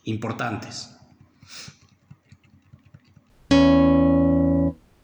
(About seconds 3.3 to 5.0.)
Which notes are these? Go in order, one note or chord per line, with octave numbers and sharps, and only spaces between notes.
E2 C#4